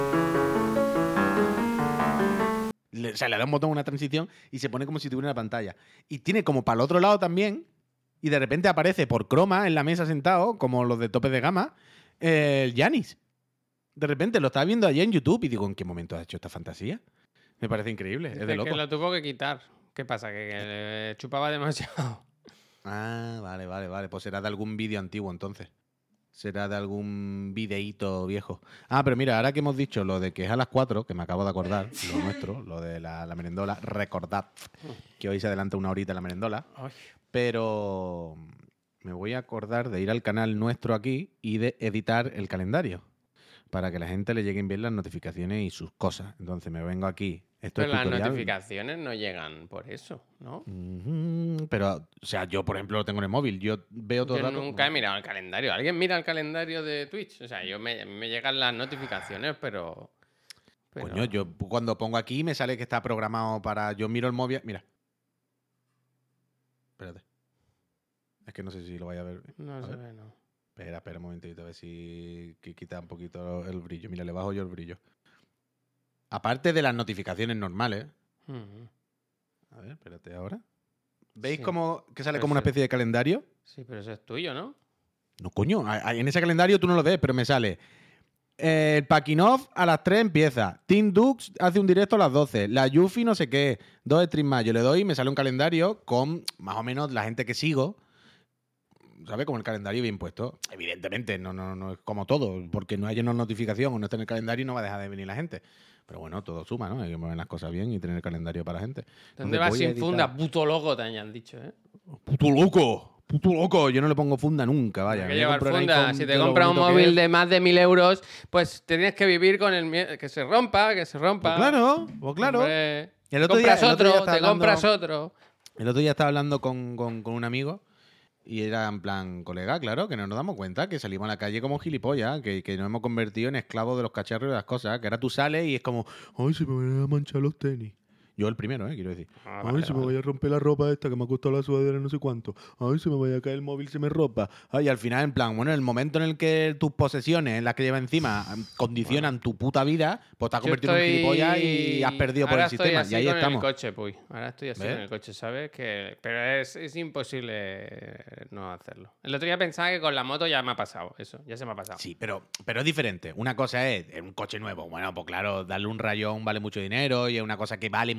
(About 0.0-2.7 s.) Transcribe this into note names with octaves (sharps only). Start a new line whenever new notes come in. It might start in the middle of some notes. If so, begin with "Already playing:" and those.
Already playing: C#3
E3
C#3
A3
C#4
E3
G2
G#3
A#3
D3
D2
G3
A3